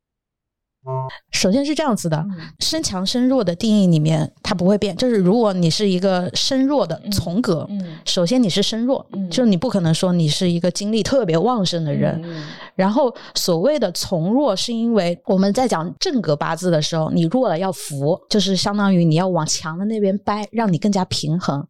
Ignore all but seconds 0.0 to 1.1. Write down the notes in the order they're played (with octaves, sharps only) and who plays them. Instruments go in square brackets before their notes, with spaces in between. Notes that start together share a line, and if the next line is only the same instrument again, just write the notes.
[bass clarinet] C3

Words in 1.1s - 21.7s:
首先是这样子的，嗯身强身弱的定义里面它不会变，就是如果你是一个身弱的从格，嗯首先你是身弱，嗯就你不可能说你是一个精力特别旺盛的人。嗯然后所谓的从弱，是因为我们在讲正格八字的时候，你弱了要扶，就是相当于你要往强的那边掰，让你更加平衡。